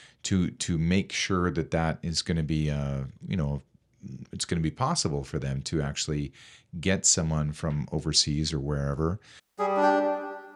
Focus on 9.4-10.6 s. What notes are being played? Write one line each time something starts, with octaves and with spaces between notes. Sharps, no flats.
G3 G#4
D4
G4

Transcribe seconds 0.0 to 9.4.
to to make sure that that is going to be, a, you know, it's going to be possible for them to actually get someone from overseas or wherever.